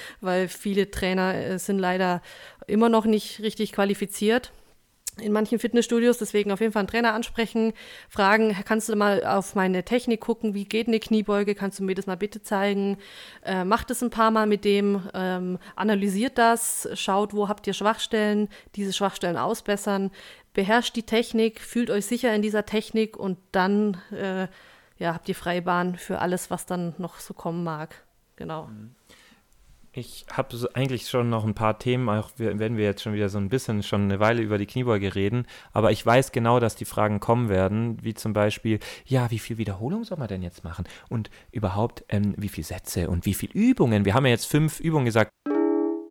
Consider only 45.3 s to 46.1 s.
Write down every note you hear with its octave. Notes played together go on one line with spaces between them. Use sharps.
D4 E4 G#4